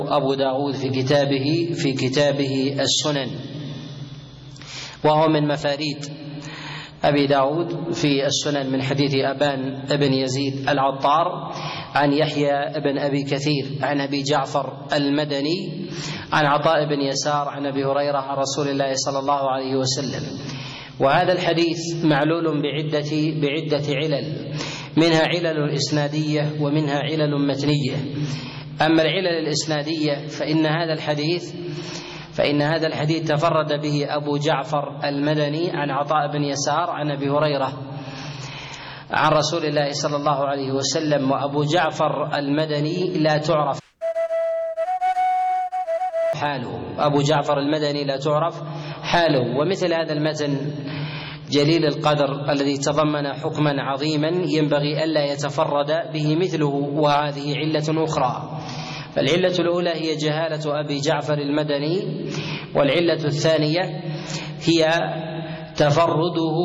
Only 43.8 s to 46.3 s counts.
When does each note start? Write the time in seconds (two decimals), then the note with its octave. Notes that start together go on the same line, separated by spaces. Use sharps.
44.02 E5
44.15 E5
44.29 E5
44.76 E5
44.86 F#5
45.01 F#5
45.15 F#5
45.72 F#5
45.87 E5
45.99 F#5
46.12 E5